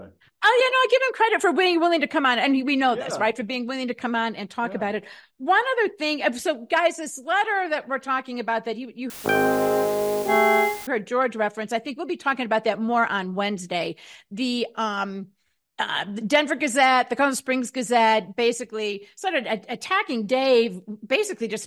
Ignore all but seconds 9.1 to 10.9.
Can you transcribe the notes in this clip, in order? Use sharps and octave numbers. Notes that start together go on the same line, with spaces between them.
G#1 G#3 C4 G5
A3 G4 G#4